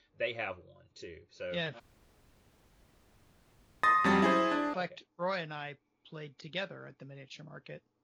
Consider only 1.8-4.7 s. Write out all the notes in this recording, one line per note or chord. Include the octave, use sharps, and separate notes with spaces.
C6 D#6 A6 A#6
F2 F#3 G3 C#4 A6
E4 G#4 C5
D4